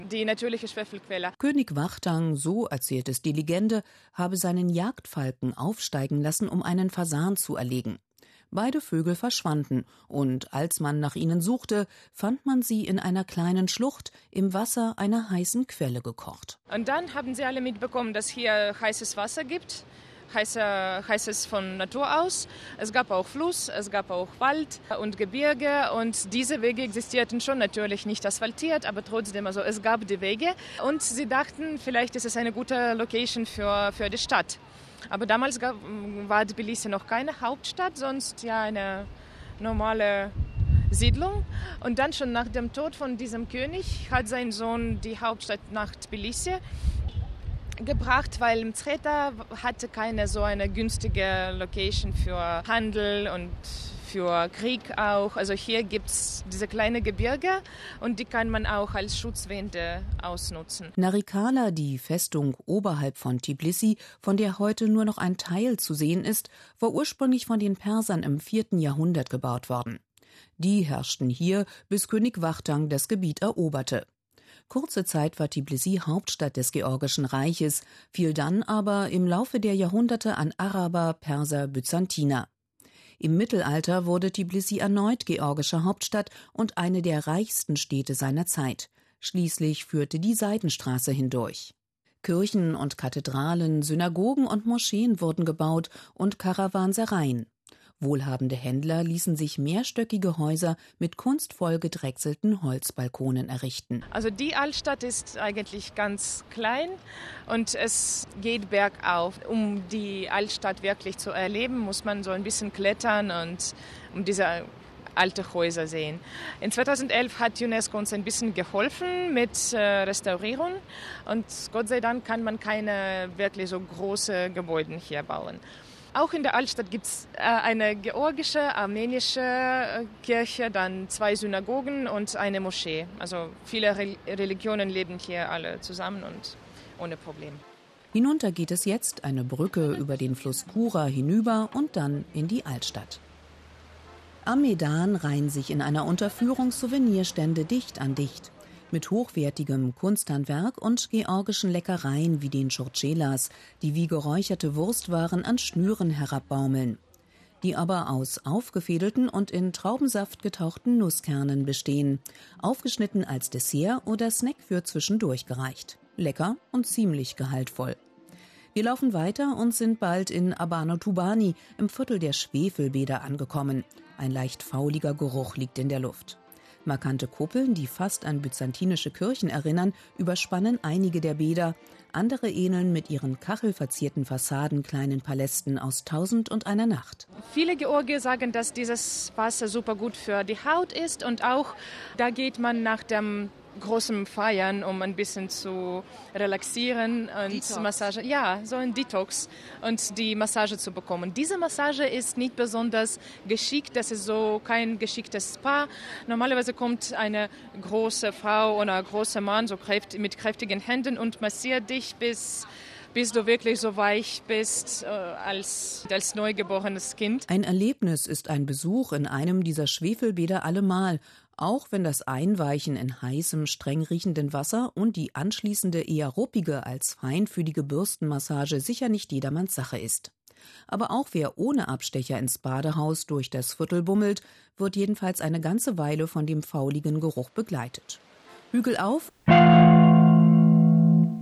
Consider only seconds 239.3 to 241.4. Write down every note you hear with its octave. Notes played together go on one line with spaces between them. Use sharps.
E3 A3 F4 F5 F#5